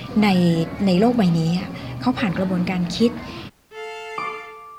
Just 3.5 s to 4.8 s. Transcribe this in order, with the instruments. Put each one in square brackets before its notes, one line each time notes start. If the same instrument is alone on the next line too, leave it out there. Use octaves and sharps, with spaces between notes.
[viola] A4 F5
[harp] D6